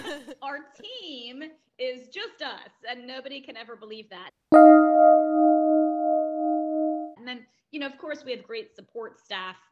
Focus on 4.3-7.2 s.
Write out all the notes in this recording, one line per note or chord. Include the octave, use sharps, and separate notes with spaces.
D#4 D#5 F5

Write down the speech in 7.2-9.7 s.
And then, you know, of course, we have great support staff